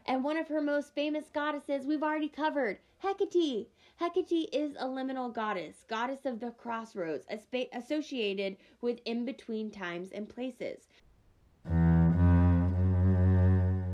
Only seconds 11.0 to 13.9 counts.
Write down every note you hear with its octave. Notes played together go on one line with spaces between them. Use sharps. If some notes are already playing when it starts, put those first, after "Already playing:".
E2
F2
F#2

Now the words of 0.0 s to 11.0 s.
and one of her most famous goddesses we've already covered, Hecate. Hecate is a liminal goddess, goddess of the crossroads, associated with in between times and places.